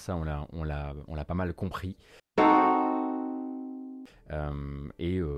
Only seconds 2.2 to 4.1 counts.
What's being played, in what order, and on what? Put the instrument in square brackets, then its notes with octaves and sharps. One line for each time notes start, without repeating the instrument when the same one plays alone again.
[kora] C4 D#4 F#4 A4